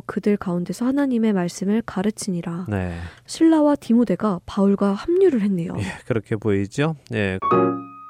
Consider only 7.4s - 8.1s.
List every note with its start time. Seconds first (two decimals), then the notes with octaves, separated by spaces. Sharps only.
7.42 C#6
7.51 A#2 F#3 C#4 D#6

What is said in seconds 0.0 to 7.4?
그들 가운데서 하나님의 말씀을 가르치니라. 네. 신라와 디모데가 바울과 합류를 했네요. 예, 그렇게 보이죠? 예,